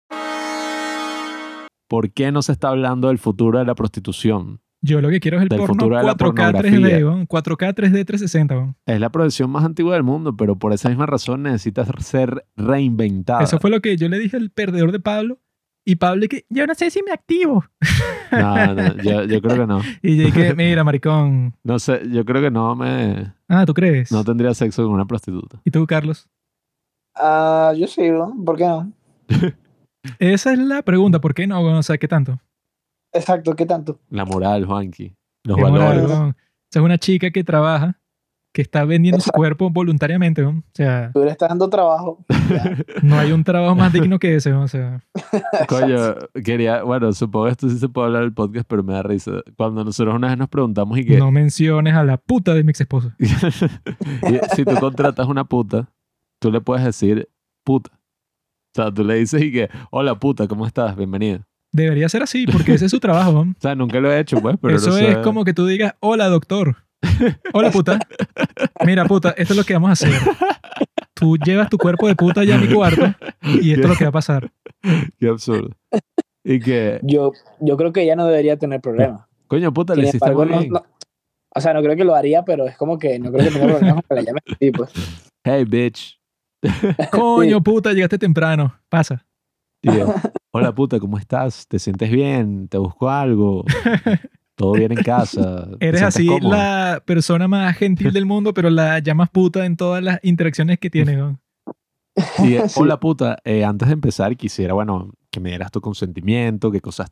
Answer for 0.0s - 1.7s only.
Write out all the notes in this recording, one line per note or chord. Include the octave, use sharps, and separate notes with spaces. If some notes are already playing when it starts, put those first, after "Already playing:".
A3 B3 C#4 D#4